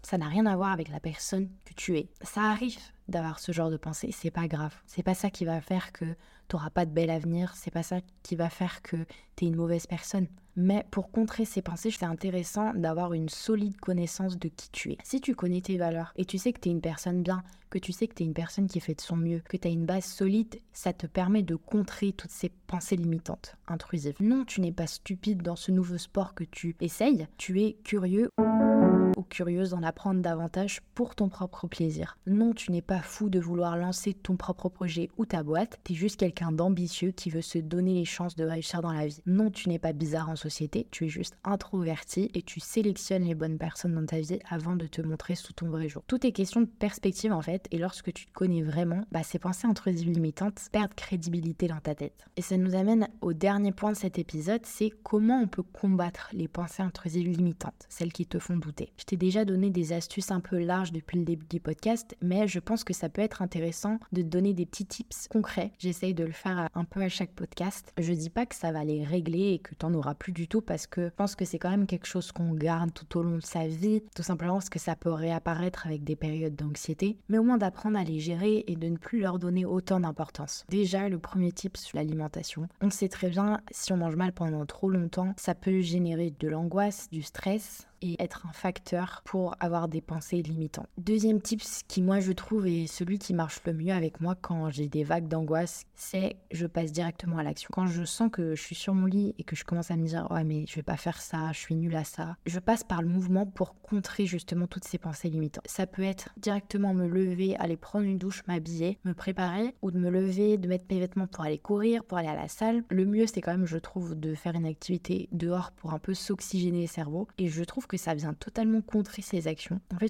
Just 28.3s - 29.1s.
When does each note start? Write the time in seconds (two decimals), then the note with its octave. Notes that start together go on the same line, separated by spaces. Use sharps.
28.38 A3
28.60 C#4
28.82 F#3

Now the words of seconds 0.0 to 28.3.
Ça n'a rien à voir avec la personne que tu es. Ça arrive d'avoir ce genre de pensée, c'est pas grave. C'est pas ça qui va faire que tu n'auras pas de bel avenir, c'est pas ça qui va faire que tu es une mauvaise personne. Mais pour contrer ces pensées, c'est intéressant d'avoir une solide connaissance de qui tu es. Si tu connais tes valeurs et tu sais que tu es une personne bien, que tu sais que tu es une personne qui fait de son mieux, que tu as une base solide, ça te permet de contrer toutes ces pensées limitantes, intrusives. Non, tu n'es pas stupide dans ce nouveau sport que tu essayes, tu es curieux